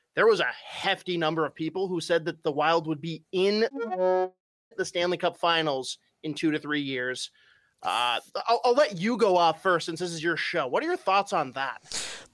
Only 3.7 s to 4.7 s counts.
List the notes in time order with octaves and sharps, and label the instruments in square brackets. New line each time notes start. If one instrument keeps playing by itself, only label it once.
[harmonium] C#4
A#4
A3
F#4
F#3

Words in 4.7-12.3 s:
the Stanley Cup Finals in two to three years. Uh, I'll, I'll let you go off first since this is your show. What are your thoughts on that?